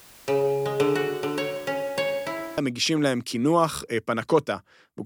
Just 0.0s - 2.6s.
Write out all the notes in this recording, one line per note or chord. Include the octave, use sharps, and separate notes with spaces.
C#3
G#3
D3
F#4
D3
C#5
C#4
C#5
E4